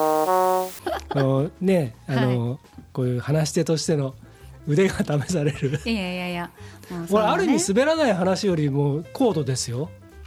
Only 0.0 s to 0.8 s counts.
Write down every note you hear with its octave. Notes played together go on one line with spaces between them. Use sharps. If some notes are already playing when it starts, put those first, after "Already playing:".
Already playing: D#3
F#3